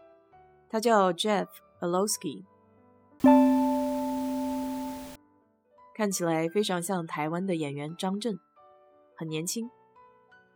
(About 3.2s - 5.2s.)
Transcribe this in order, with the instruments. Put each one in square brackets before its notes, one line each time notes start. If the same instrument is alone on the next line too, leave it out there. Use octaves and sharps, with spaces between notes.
[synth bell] C4 D5 A5